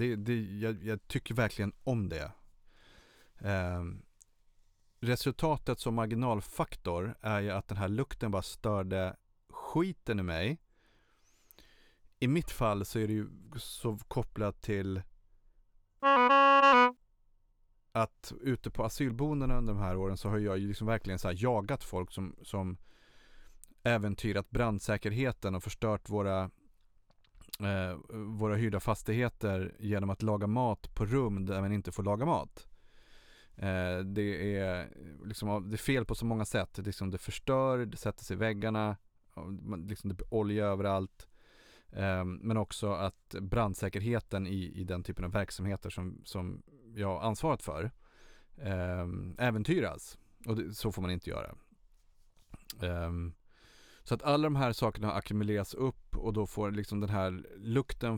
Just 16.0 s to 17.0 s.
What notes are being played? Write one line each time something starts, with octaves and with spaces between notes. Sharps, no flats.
C#4
B3
C#4
C#4
B3